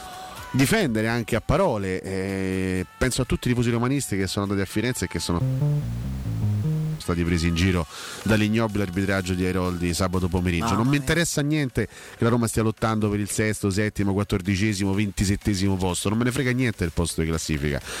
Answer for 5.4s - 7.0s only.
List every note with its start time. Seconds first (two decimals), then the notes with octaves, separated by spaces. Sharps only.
5.41 C3
5.61 D3
5.82 A#1
6.04 C2
6.25 A1
6.42 G#2
6.64 D#3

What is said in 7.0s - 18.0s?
stati presi in giro dall'ignobile arbitraggio di Airoldi sabato pomeriggio. Mamma non mi interessa niente che la Roma stia lottando per il sesto, settimo, quattordicesimo, ventisettesimo posto, non me ne frega niente del posto di classifica.